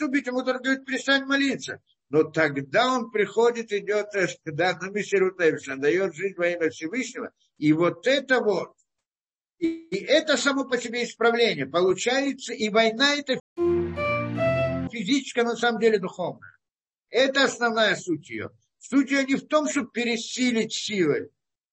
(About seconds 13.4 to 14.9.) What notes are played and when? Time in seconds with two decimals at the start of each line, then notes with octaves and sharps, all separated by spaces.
13.58 F2 E3 A#3 F4
13.97 A#2 F3 A#3 D4 D5
14.37 F2 C3 F3 C4 E5